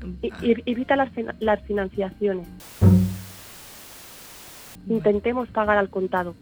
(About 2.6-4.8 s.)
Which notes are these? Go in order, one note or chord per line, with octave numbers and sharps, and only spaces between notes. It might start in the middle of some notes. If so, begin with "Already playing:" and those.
B1 G2 F3 F#3